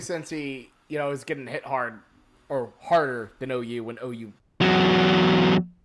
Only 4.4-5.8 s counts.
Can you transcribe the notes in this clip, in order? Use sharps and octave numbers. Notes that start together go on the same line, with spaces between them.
E2 F#3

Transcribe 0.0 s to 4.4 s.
since he, you know, is getting hit hard or harder than OU when OU